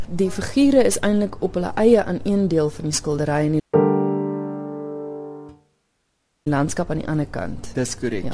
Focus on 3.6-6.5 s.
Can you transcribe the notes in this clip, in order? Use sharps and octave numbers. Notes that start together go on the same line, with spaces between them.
D3 G3 A3 D4 G4 A#4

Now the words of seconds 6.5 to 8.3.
landskap aan die ander kant. Dis korrek, ja.